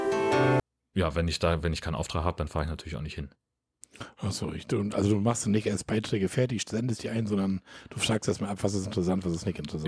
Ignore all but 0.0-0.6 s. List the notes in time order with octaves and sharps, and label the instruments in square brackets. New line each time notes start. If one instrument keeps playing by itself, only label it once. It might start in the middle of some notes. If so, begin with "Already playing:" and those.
Already playing: [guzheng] C4 [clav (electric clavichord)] E4 G4
[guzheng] A3
[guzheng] C3 [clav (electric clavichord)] D4 F#4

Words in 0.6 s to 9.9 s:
ja, wenn ich da, wenn ich keinen Auftrag habe, dann fahre ich natürlich auch nicht hin. Achso, ich, du, also du machst nicht erst Beiträge fertig, sendest die ein, sondern du fragst erstmal ab, was ist interessant, was ist nicht interessant.